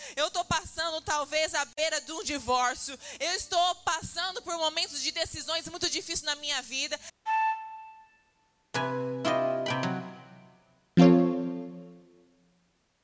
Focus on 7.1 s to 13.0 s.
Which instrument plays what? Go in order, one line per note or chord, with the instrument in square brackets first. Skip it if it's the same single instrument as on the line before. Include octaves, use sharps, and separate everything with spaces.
[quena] A5
[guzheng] C3 B4 G#5
E4 F4 G4 D#5
C3 G5 B5
F#3
[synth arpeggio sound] F3 C4 F4 A4 C#5